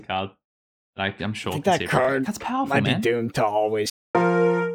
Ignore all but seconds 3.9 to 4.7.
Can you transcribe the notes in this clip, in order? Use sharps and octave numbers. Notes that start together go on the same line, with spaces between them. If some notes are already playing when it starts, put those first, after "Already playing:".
F3 A#4